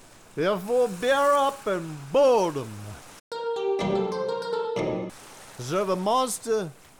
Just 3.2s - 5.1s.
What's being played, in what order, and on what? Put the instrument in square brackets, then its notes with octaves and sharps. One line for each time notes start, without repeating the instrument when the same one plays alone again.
[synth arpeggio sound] A#4
G4
[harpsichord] G2 F#3 A#3 D4 [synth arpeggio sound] G4
[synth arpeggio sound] A4
C5
A#4
A#4
A4
[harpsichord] A#2 F#3 C4 D#4